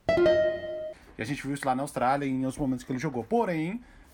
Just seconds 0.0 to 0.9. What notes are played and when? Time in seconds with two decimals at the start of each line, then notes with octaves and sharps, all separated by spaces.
0.09 E5
0.17 F4
0.26 D#5